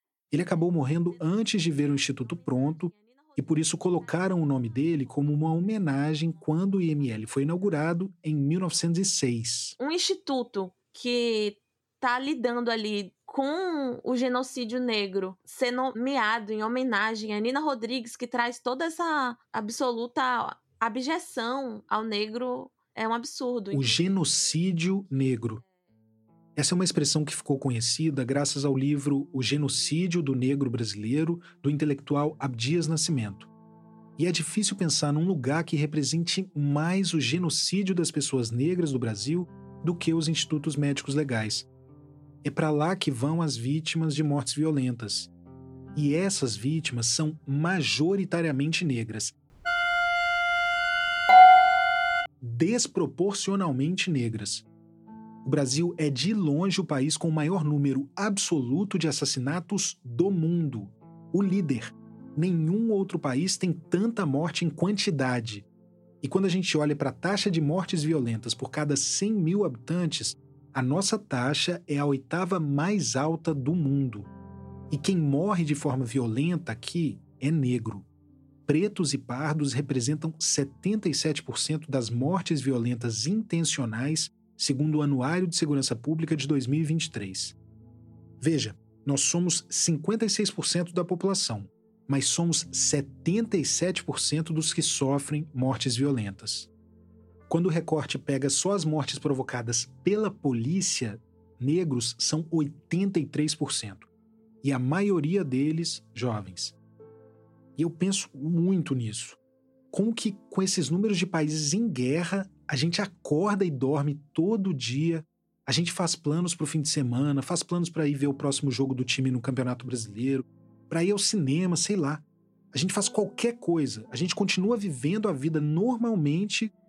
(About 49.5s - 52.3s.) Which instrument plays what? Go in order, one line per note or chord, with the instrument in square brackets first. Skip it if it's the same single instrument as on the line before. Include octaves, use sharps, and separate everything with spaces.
[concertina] F5 F#6
[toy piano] F#5